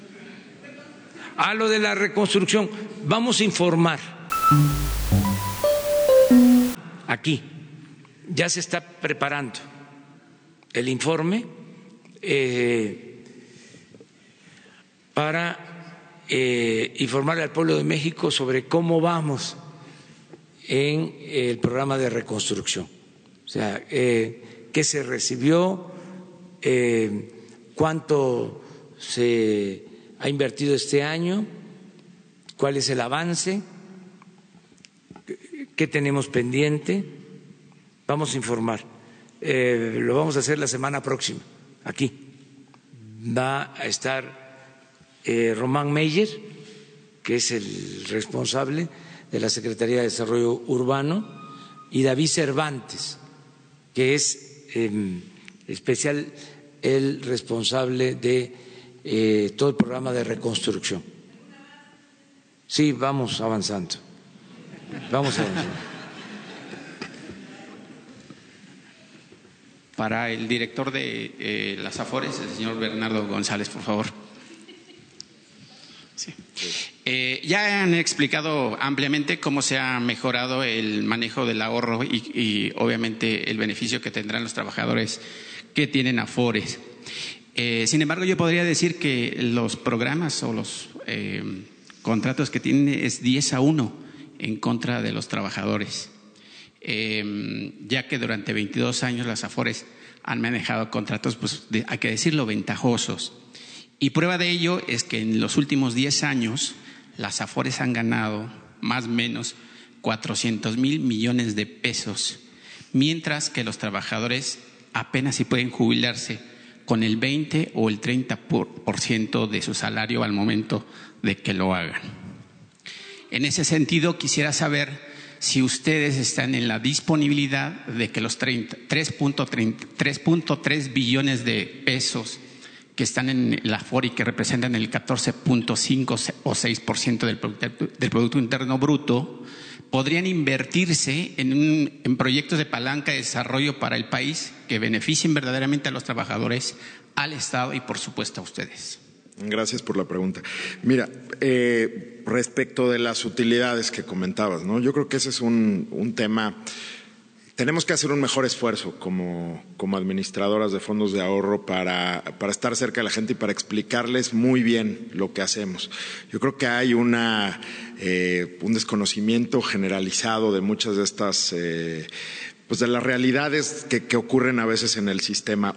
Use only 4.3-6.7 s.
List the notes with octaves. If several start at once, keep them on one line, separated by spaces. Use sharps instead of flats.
E6
D3
G#1
G2
B5
D5
C5
B3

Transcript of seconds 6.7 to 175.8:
aquí. Ya se está preparando el informe eh, para eh, informarle al pueblo de México sobre cómo vamos en el programa de reconstrucción. O sea, eh, qué se recibió, cuánto se ha invertido este año, cuál es el avance, qué tenemos pendiente. Vamos a informar. lo vamos a hacer la semana próxima aquí. Va a estar eh, Román Meyer, que es el responsable de la Secretaría de Desarrollo Urbano, y David Cervantes, que es em, especial el responsable de eh, todo el programa de reconstrucción. Sí, vamos avanzando. Vamos avanzando. Para el director de eh, las AFORES, el señor Bernardo González, por favor. Eh, ya han explicado ampliamente cómo se ha mejorado el manejo del ahorro y, obviamente el beneficio que tendrán los trabajadores que tienen afores. Eh, sin embargo, yo podría decir que los programas o los contratos que tienen es 10 a 1 en contra de los trabajadores. Ya que durante 22 años las AFORES han manejado contratos, pues hay que decirlo, ventajosos. Y prueba de ello es que en los últimos 10 años las AFORES han ganado más o menos 400 mil millones de pesos, mientras que los trabajadores apenas si pueden jubilarse con el 20 o el 30 por ciento de su salario al momento de que lo hagan. En ese sentido, quisiera saber si ustedes están en la disponibilidad de que los 3.3 billones de pesos que están en la FORI, que representan el 14.5 o 6% del Producto, del Producto Interno Bruto, podrían invertirse en, en proyectos de palanca de desarrollo para el país que beneficien verdaderamente a los trabajadores, al Estado y, por supuesto, a ustedes. Gracias por la pregunta. Mira, eh, respecto de las utilidades que comentabas, ¿no? Yo creo que ese es un, un tema. Tenemos que hacer un mejor esfuerzo como, como administradoras de fondos de ahorro para, para, estar cerca de la gente y para explicarles muy bien lo que hacemos. Yo creo que hay una, eh, un desconocimiento generalizado de muchas de estas eh, pues de las realidades que, ocurren a veces en el sistema.